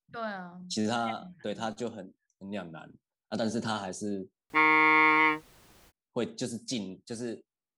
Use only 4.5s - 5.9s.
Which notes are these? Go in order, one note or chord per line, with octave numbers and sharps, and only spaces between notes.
D#3